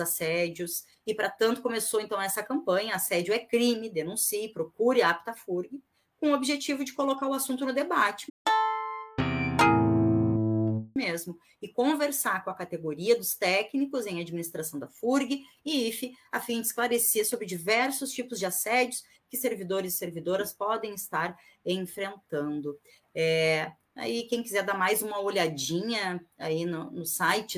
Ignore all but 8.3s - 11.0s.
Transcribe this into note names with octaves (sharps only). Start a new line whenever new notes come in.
A4 C6
E2 C3 D7
A2 E4 G#4 A#4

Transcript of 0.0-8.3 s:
assédios, e para tanto começou então essa campanha, assédio é crime, denuncie, procure a Aptafurg, com o objetivo de colocar o assunto no debate